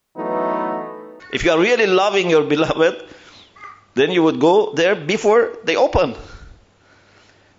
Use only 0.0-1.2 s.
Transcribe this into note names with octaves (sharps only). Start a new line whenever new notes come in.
E3 F#3 A3 B3 D#4